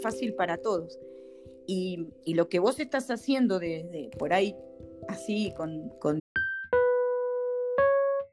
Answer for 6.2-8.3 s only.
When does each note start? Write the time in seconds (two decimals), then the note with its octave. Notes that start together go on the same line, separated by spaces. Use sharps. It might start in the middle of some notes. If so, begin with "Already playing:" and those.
6.36 G6
6.73 B4
7.78 C#5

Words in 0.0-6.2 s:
fácil para todos. Y, lo que vos estás haciendo de, por ahí, así, con,